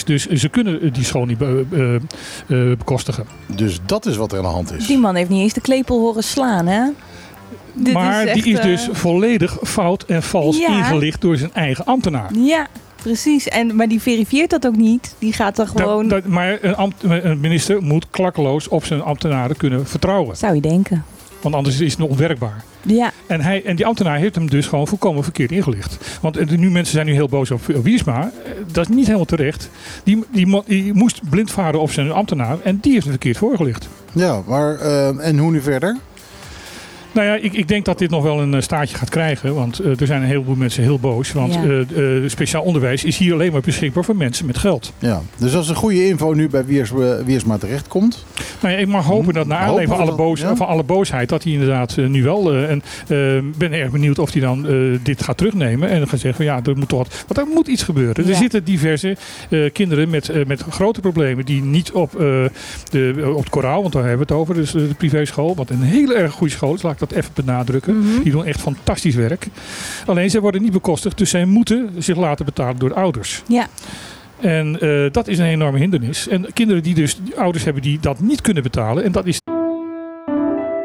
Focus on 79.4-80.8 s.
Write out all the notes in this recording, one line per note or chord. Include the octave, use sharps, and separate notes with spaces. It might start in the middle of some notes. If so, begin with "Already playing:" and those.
E4
D4
E4
G4
E5